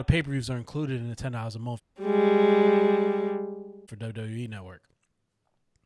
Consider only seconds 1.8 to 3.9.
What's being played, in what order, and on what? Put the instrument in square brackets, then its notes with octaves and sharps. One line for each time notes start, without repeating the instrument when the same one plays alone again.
[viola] G3 G#3